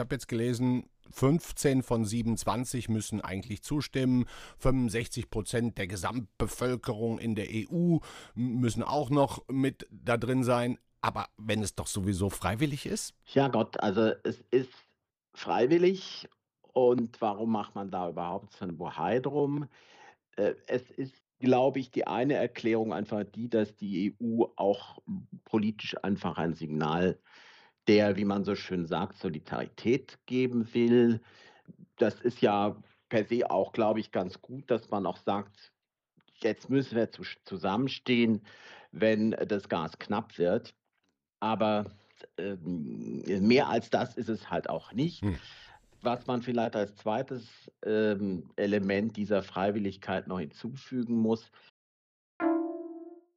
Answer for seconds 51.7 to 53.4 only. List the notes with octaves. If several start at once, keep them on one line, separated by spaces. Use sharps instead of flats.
D4 E4 F4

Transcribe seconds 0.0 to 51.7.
habe jetzt gelesen, 15 von 27 müssen eigentlich zustimmen. 65 Prozent der Gesamtbevölkerung in der EU müssen auch noch mit da drin sein. Aber wenn es doch sowieso freiwillig ist? Ja Gott, also es ist freiwillig und warum macht man da überhaupt so ein Bohai drum? Äh, es ist, glaube ich, die eine Erklärung einfach die, dass die EU auch politisch einfach ein Signal der, wie man so schön sagt, Solidarität geben will. Das ist ja per se auch, glaube ich, ganz gut, dass man auch sagt, jetzt müssen wir zusammenstehen, wenn das Gas knapp wird. Aber äh, mehr als das ist es halt auch nicht. Hm. Was man vielleicht als zweites ähm, Element dieser Freiwilligkeit noch hinzufügen muss,